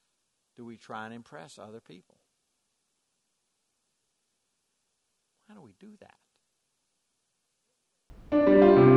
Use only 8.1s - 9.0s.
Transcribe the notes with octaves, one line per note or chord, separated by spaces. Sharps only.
D4
G3
F4
C3